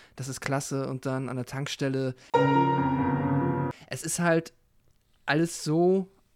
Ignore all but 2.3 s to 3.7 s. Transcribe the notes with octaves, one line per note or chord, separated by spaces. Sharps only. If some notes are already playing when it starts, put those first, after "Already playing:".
C#3 A#4 A#5
F3
F2
G1
C#3
F3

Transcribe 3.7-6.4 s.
Es ist halt alles so